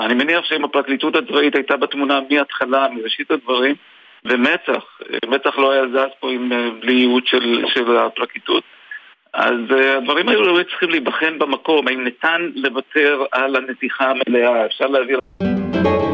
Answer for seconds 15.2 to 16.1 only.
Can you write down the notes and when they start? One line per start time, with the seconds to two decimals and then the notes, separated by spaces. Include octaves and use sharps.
15.40 G3 B3
15.57 F2
15.72 F#3 G3 D4 E4 C5
15.84 G#4 A4 C#5 D#5 G#5
15.99 D3 E4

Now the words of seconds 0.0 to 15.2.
אני מניח שאם הפרקליטות הצבאית הייתה בתמונה מההתחלה, מראשית הדברים, ומצ"ח, אה, מצ"ח לא היה זז פה עם, בלי ייעוד של, של הפרקליטות, אז uh, הדברים היו צריכים להיבחן במקום, האם ניתן לוותר על הנתיחה המלאה, אפשר להעביר